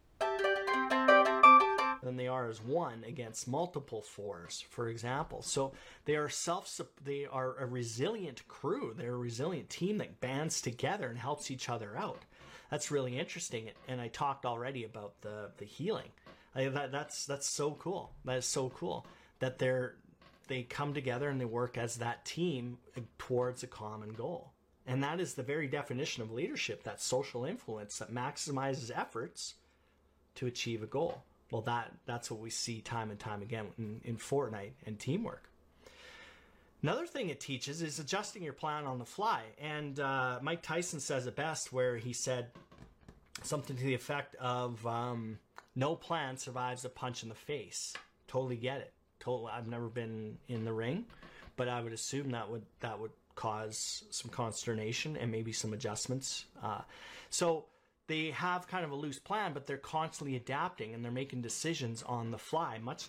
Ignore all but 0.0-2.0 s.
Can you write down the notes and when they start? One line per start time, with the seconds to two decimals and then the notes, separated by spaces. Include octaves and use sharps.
0.21 G4 E5 A5
0.39 G4
0.44 D5 G5
0.56 G4
0.67 G5 C6
0.73 C4
0.90 C4 E5 A5
1.08 G4 D5 G5
1.25 C4 E5 A5
1.43 C4 A5 D6
1.60 G4 A5 D6
1.78 C4 A5 D6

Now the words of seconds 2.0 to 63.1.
than they are as one against multiple fours, for example. So they are self they are a resilient crew. They're a resilient team that bands together and helps each other out. That's really interesting. And I talked already about the the healing. I, that, that's that's so cool. That is so cool that they're they come together and they work as that team towards a common goal. And that is the very definition of leadership that social influence that maximizes efforts to achieve a goal. Well, that, that's what we see time and time again in, in Fortnite and teamwork. Another thing it teaches is adjusting your plan on the fly. And uh, Mike Tyson says it best, where he said something to the effect of um, no plan survives a punch in the face. Totally get it I've never been in the ring, but I would assume that would that would cause some consternation and maybe some adjustments. Uh, so they have kind of a loose plan, but they're constantly adapting and they're making decisions on the fly, much